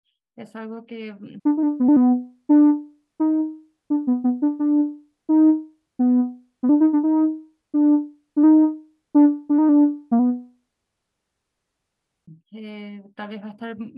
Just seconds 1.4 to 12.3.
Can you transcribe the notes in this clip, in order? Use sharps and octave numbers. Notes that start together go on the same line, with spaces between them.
D4
D#4
D4
B3
D4
B3
D4
D#4
D4
B3
B3
D4
D4
D#4
B3
B3
D4
D#4
D4
D#4
D4
D4
D#4
D4
D4
D#4
D4
A#3
B3